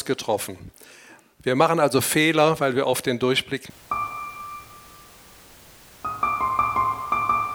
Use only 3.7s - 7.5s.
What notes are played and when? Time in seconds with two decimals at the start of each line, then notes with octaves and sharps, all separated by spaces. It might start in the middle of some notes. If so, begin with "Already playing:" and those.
3.91 D6
6.05 D#6
6.23 D6
6.41 C6
6.59 D6
6.76 C6
7.12 D6
7.29 D6